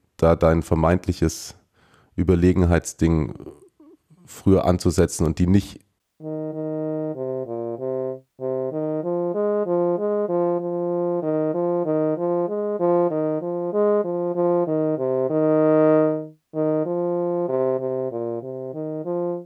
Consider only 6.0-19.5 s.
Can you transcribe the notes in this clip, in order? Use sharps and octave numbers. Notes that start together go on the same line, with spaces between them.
D#3
D#3
C3
A#2
C3
C3
D#3
F3
G#3
F3
G#3
F3
F3
D#3
F3
D#3
F3
G#3
F3
D#3
F3
G#3
F3
F3
D#3
C3
D#3
D#3
F3
C3
C3
A#2
C3
D#3
F3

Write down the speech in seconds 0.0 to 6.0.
da dein vermeintliches Überlegenheitsding früher anzusetzen und die nicht